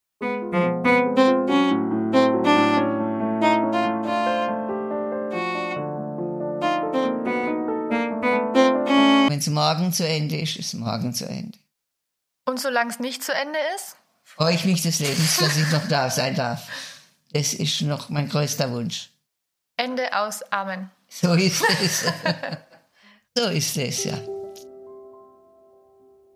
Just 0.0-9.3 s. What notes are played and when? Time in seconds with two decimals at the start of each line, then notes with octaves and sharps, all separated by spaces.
0.21 G#3 B3
0.42 F4
0.52 F3
0.63 B2
0.84 B3 C4
1.06 G#3
1.16 C4
1.27 F4
1.48 F#3 C#4
1.70 A2
1.91 A2
2.13 A3 C4
2.34 F#3
2.45 D4
2.56 A2
2.77 C#4
2.99 A3
3.20 A3
3.41 D#4 E4
3.62 C#4
3.73 F4
3.84 A3
4.05 D4 F4
4.26 C5
4.48 A3
4.69 G4
4.91 D4
5.12 C5
5.33 F3 F#4
5.55 D4
5.76 D3
5.97 A3
6.18 F3
6.40 D4
6.61 D#4 F4
6.83 A4
6.93 C4
7.04 A#3
7.25 B3 F#4
7.47 D#4
7.68 A4
7.90 A#3 D4
8.11 A3
8.22 B3
8.32 A3
8.54 C4 F4
8.75 D4
8.86 C#4
8.97 A3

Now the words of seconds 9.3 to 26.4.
wenn es morgen zu Ende ist, ist es morgen zu Ende. Und solange es nicht zu Ende ist? Freue ich mich des Lebens, dass ich noch da sein darf. Das ist noch mein größter Wunsch. Ende aus. Amen. So ist es. so ist es, ja.